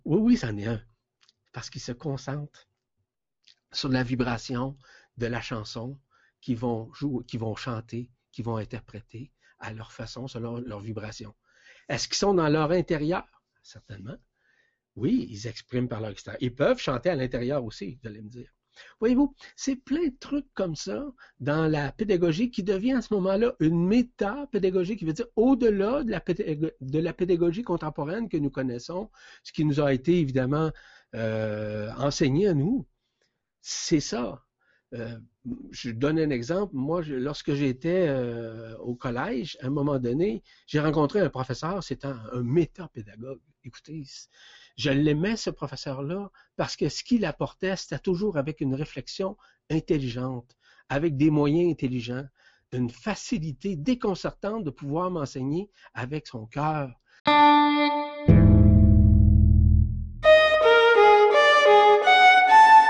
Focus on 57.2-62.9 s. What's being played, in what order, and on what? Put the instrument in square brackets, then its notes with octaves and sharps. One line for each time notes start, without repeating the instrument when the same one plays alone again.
[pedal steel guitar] D4
[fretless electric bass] D#1 G#2 E3
[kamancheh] D#5
A#4
G#4
D5
G#4
F#5
A5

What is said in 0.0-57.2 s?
Oui, oui, c'en est un. Parce qu'ils se concentrent sur la vibration de la chanson qu'ils vont jouer, qui vont chanter, qui vont interpréter à leur façon, selon leur vibration. Est-ce qu'ils sont dans leur intérieur? Certainement. Oui, ils expriment par leur extérieur. Ils peuvent chanter à l'intérieur aussi, vous allez me dire. Voyez-vous, c'est plein de trucs comme ça dans la pédagogie qui devient à ce moment-là une méta-pédagogie qui veut dire au-delà de la, pédagogie contemporaine que nous connaissons, ce qui nous a été évidemment euh, enseigné à nous. C'est ça. Euh, je donne un exemple. Moi, lorsque j'étais euh, au collège, à un moment donné, j'ai rencontré un professeur, c'était un, un métapédagogue. Écoutez, je l'aimais, ce professeur-là, parce que ce qu'il apportait, c'était toujours avec une réflexion intelligente, avec des moyens intelligents, une facilité déconcertante de pouvoir m'enseigner avec son cœur.